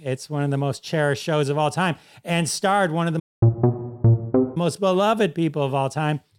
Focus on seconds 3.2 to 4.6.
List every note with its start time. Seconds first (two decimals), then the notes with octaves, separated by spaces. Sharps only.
3.42 A#2
3.63 B2
4.04 A#2
4.34 C3